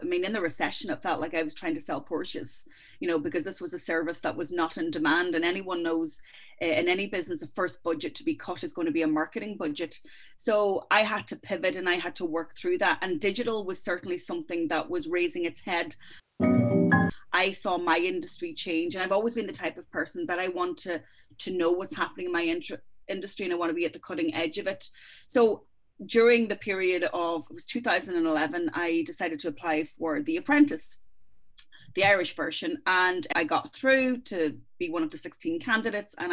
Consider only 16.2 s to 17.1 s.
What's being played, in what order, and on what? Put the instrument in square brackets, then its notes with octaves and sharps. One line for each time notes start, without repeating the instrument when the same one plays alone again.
[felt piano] F#2 B3 D#5 C#7
A#2 D5
F3 G3 B3 C4 D#4
F2 G3 G5 C6 G#6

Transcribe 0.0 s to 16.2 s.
I mean, in the recession, it felt like I was trying to sell Porsches, you know, because this was a service that was not in demand. And anyone knows uh, in any business, the first budget to be cut is going to be a marketing budget. So I had to pivot and I had to work through that. And digital was certainly something that was raising its head.